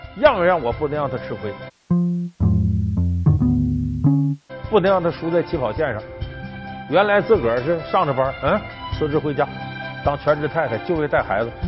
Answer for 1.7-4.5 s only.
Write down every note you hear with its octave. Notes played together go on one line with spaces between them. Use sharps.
F3
E2 G#2 F3
F2
E2 G#2 D3 D#3
G#1 D2 B3
D3 C#4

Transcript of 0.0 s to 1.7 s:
样样我不能让他吃亏，